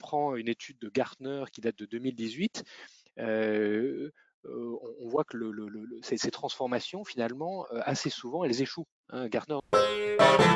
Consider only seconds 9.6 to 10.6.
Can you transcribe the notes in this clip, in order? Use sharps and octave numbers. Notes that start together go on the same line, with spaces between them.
G#3 C5 E6
C3 D#3 G3 E5
C#2 E3 F3 A4